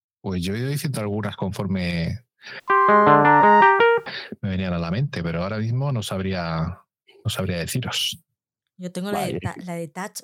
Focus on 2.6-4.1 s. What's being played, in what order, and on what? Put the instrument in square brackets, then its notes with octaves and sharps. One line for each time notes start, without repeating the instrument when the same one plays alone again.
[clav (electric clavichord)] G4 [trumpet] C6
[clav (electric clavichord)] G#3
D3
[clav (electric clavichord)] D4 [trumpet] A#5
[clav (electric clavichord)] G#3
G4
A#4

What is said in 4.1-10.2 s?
me venían a la mente, pero ahora mismo no sabría, no sabría deciros. Yo tengo la, de, la de Touch.